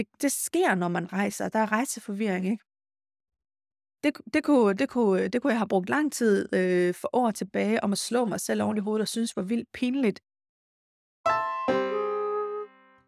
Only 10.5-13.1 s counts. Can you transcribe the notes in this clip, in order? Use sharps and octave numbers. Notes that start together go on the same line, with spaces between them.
E5 A5 C6
G3 C4
G#4